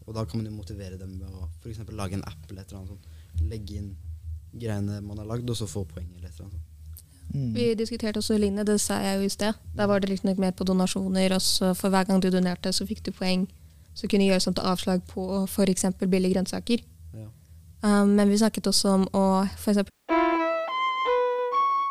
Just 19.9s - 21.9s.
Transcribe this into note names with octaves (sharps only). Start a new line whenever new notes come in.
E4 F4
E5
C6
B4
C#6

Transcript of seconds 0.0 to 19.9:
Og da kan man jo motivere dem med å f.eks. lage en app eller et eller annet sånt. Legge inn greiene man har lagd, og så få poeng eller et eller annet sånt. Mm. Vi diskuterte også lignende, det sa jeg jo i sted. Der var det riktignok mer på donasjoner, og så for hver gang du donerte, så fikk du poeng. Så kunne gjøre sånt avslag på f.eks. billige grønnsaker. Um, men vi snakket også om å f.eks.